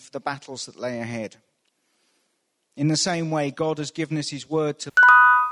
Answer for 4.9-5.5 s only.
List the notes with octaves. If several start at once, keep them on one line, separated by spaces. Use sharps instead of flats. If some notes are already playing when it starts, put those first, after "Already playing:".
F#6
B5
D#6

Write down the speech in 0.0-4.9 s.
for the battles that lay ahead. In the same way, God has given us his word to